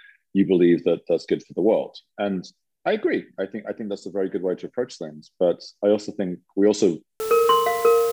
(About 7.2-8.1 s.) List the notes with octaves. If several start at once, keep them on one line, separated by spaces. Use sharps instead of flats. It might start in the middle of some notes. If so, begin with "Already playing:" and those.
Already playing: A4
A#4
C6
F5
A#4